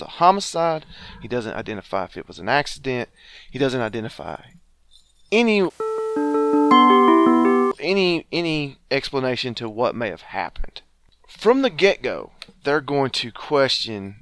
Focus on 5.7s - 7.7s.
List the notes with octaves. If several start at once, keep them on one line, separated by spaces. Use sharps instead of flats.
A4
A4
D4
A4
D4
B3 C6
G4
E4
B3
G4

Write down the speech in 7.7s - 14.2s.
any any explanation to what may have happened. From the get-go, they're going to question